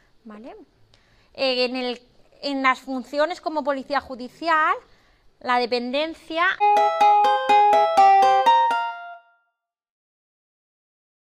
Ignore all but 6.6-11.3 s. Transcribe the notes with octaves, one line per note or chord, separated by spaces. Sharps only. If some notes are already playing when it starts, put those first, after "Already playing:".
Already playing: G#4
E5
G#4
C5
G#4
E5
G4
C5
A#5
F5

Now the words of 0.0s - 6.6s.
¿vale? Eh, en, el, en las funciones como policía judicial la dependencia